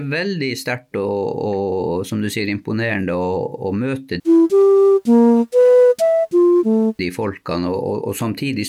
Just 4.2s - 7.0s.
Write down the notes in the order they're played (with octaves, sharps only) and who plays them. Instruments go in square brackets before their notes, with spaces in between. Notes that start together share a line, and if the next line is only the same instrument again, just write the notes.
[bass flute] E4
G4
A#3
B4
E5
F4
A3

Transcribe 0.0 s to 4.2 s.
veldig sterkt og, som du sier, imponerende å, møte